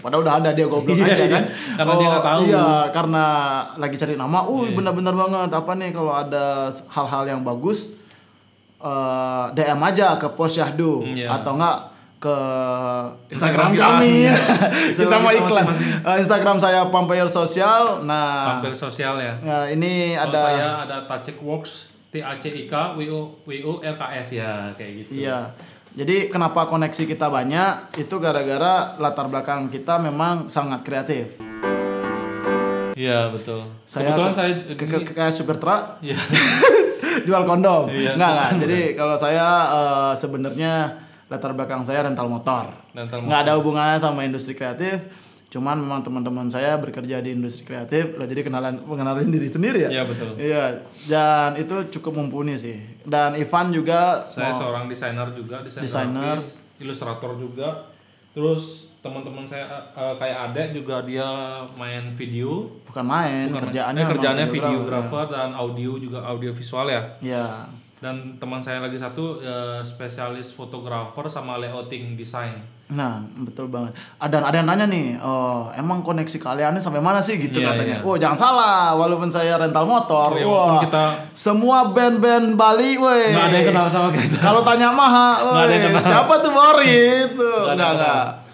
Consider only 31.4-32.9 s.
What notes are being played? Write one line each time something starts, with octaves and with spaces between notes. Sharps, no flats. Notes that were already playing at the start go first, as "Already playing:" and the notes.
Already playing: A2
G3 B3 D4
A2
G3 B3 D4